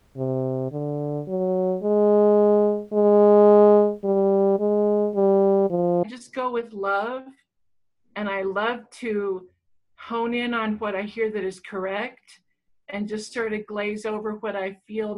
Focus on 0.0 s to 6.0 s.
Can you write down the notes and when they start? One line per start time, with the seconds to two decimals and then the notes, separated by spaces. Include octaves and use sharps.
0.17 C3
0.72 D3
1.27 F#3
1.83 G#3
2.93 G#3
4.04 G3
4.60 G#3
5.15 G3
5.70 F3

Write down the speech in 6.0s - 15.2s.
just go with love and i love to hone in on what i hear that is correct and just sort of glaze over what i feel